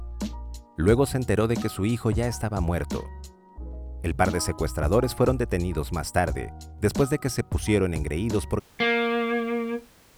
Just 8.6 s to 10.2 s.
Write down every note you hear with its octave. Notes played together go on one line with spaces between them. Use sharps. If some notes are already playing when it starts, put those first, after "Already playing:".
A#3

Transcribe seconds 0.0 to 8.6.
Luego se enteró de que su hijo ya estaba muerto el par de secuestradores fueron detenidos más tarde, después de que se pusieron engreídos por